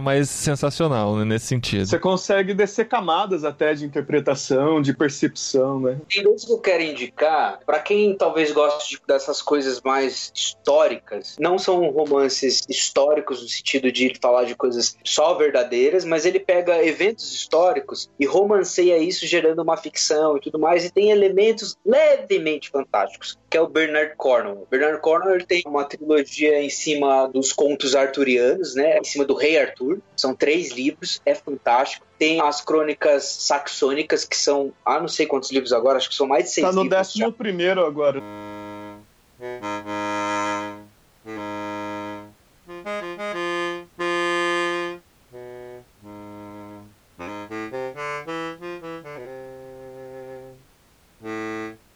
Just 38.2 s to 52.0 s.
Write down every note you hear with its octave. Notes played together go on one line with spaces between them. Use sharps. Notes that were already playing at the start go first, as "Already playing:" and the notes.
Already playing: G#2
B2
G#2
G#2
A2
G#2
F3
G#3
F3
G#3
F3
F3
B2
G#2
F2
G#2
A2
C3
D3
E3
F3
E3
D3
B2
C3
A2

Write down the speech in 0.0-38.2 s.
mais sensacional, né, nesse sentido. Você consegue descer camadas até de interpretação, de percepção, né? Eu quero indicar, pra quem talvez goste de- dessas coisas mais históricas, não são romances históricos no sentido de falar de coisas só verdadeiras, mas ele pega eventos históricos e romanceia isso gerando uma ficção e tudo mais, e tem elementos levemente fantásticos, que é o Bernard Cornwell. Bernard Cornwell ele tem uma trilogia em cima dos contos arturianos, né, em cima do rei Arthur, são três livros, é fantástico. Tem as crônicas saxônicas, que são, ah, não sei quantos livros agora, acho que são mais de seis Tá no livros. já. décimo primeiro agora,